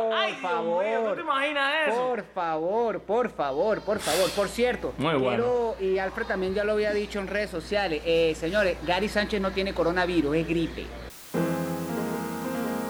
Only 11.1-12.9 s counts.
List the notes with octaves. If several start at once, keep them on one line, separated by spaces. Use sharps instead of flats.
F2 E3 G#3 C4
A#3
G#3
G#3
C4
A#3
G#3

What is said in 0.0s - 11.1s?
Por Ay, Dios favor. mío, ¿tú te imaginas eso? Por favor, por favor, por favor. Por cierto, Muy quiero, y Alfred también ya lo había dicho en redes sociales, eh, señores, Gary Sánchez no tiene coronavirus, es gripe.